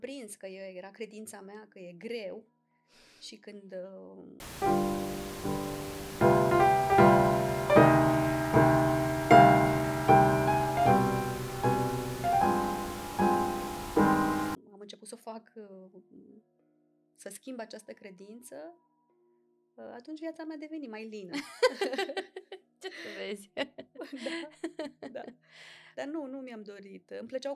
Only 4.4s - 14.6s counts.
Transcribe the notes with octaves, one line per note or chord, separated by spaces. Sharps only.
G4
G2 D3 G3 F4
G2 D3 G3
D2 C3 G3 B3 F4
F4
G4
G4
D2 C3 G3 B3 F4
D5
D2 C3 D#3 D#5
D2 C3 D#3
D2 C3 D#3 G3 F5
D2 C3 D#3 G3 G5
G#5
F5
C2 B2 G3 C4 G5
C2 B2 G3 C4 G#5
F5
G5
G2 F3 G#3 C4 G#5
G2 F3 G#3 C4 G#5
G2 D#3 G#3 C4